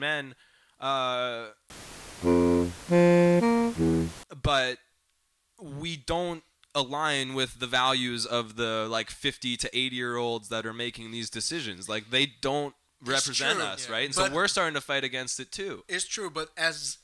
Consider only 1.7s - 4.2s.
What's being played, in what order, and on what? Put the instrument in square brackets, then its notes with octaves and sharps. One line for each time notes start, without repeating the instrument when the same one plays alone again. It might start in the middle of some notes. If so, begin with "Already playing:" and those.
[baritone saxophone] F2
F3
A#3
E2